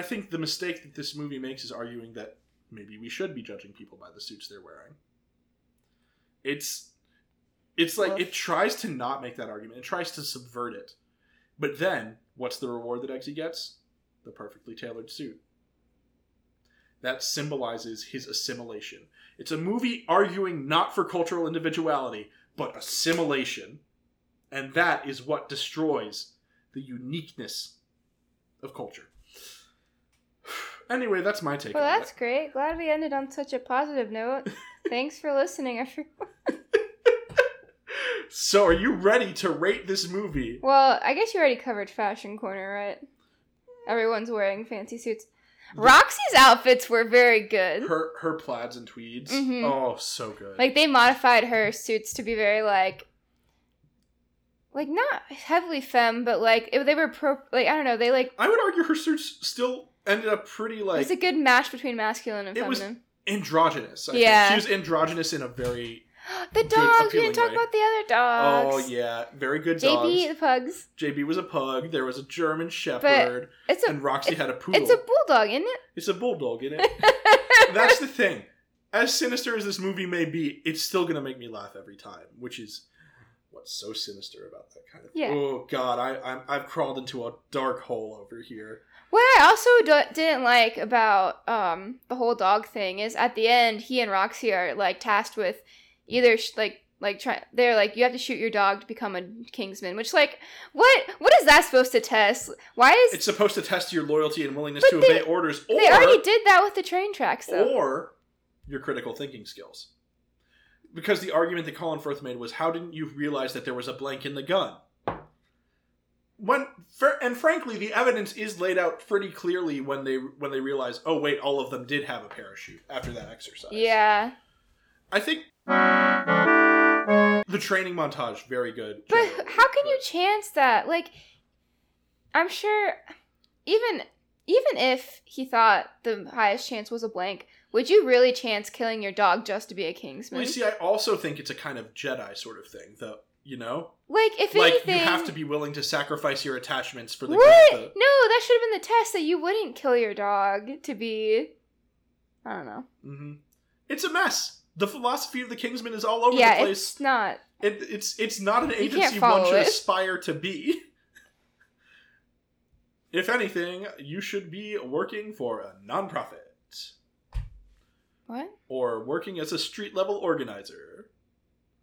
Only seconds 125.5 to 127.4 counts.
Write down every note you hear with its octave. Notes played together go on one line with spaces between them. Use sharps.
F#3 G3 B3 C#4 E4 F#4
D3 F3 G#3 C#4 D4
A3 D4 E4 G4 D5 F#5
G#3 C#5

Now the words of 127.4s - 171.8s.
the training montage very good. but generally, how can you chance that like i'm sure even even if he thought the highest chance was a blank would you really chance killing your dog just to be a kingsman Well, you see, I also think it's a kind of Jedi sort of thing, though. You know, like if like anything you have to be willing to sacrifice your attachments for the What? the. No, that should have been the test that you wouldn't kill your dog to be. I don't know. Mm-hmm. It's a mess. The philosophy of the Kingsman is all over yeah, the place. it's not. It, it's it's not an agency one should it. aspire to be. If anything, you should be working for a nonprofit What? or working as a street level organizer.